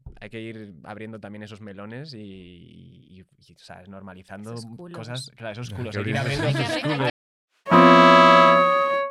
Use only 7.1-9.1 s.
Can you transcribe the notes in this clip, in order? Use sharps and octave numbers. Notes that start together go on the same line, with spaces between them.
F3 B3 C4 E4 C#5 D#6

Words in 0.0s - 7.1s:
hay que ir abriendo también esos melones y, y- y, sea, normalizando cosas. Claro, esos culos. Hay que ir abriendo,